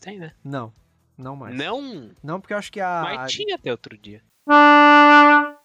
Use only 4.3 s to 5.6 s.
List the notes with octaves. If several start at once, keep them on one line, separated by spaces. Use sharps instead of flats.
D4